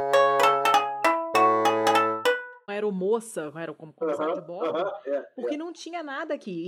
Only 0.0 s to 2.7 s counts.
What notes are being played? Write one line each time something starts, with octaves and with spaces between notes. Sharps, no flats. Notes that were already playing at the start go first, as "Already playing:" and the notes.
Already playing: C#3
C#5
B4
A4
A4
G#4
E4
A2 F#4
G#4
G#4
A4
B4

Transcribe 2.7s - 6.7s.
aeromoça, como, como -huh, de bordo, -huh, é, porque é. não tinha nada aqui.